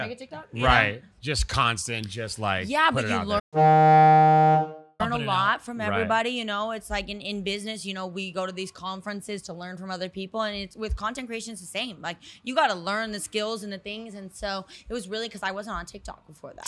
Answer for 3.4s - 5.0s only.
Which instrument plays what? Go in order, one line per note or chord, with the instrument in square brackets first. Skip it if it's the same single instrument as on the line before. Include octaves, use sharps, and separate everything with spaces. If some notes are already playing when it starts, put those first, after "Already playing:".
[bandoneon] D#3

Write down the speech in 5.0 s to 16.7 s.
learn a lot out. from Right. everybody. You know, it's like in, in business, you know, we go to these conferences to learn from other people. And it's with content creation, it's the same. Like, you got to learn the skills and the things. And so it was really because I wasn't on TikTok before that.